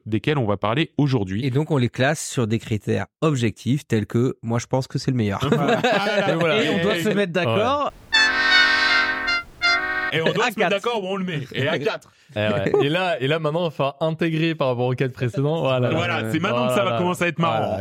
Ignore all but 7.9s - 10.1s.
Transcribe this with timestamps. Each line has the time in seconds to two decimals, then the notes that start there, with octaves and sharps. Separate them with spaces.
8.14 A3 C4 D#4 F#4 A5
8.51 F#5
8.89 F5
9.26 F5
9.63 C4 D#4 F#4 F5